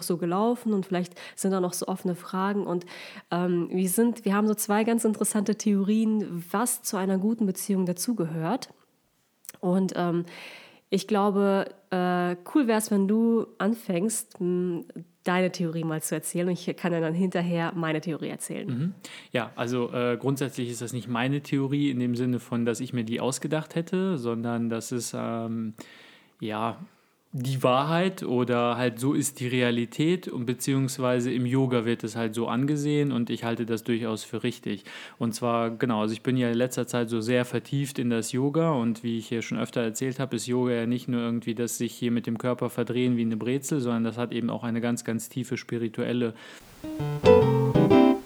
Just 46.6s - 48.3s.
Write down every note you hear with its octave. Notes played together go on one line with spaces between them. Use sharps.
D#4
D3
F#2 A#3 B3 D#4 A4 B4
C3 A3 A#4
C#3 E3 G3 G#3 B3 D#4
A#3 C4 D4 E4 G4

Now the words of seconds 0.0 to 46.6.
so gelaufen und vielleicht sind da noch so offene Fragen und ähm, wir sind, wir haben so zwei ganz interessante Theorien, was zu einer guten Beziehung dazugehört und ähm, ich glaube, äh, cool wäre es, wenn du anfängst, deine Theorie mal zu erzählen und ich kann dann hinterher meine Theorie erzählen. Mhm. Ja, also äh, grundsätzlich ist das nicht meine Theorie in dem Sinne von, dass ich mir die ausgedacht hätte, sondern das ist ähm, ja die Wahrheit oder halt so ist die Realität und beziehungsweise im Yoga wird es halt so angesehen und ich halte das durchaus für richtig. Und zwar, genau, also ich bin ja in letzter Zeit so sehr vertieft in das Yoga und wie ich hier schon öfter erzählt habe, ist Yoga ja nicht nur irgendwie das sich hier mit dem Körper verdrehen wie eine Brezel, sondern das hat eben auch eine ganz, ganz tiefe spirituelle